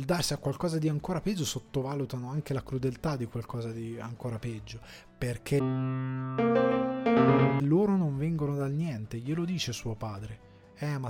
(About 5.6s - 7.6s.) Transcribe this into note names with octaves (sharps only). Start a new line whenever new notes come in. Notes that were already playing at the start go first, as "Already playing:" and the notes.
Already playing: C3
A#3
C4
C4
A#3
C3
C#3
C#3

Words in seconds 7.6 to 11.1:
loro non vengono dal niente, glielo dice suo padre. Eh, ma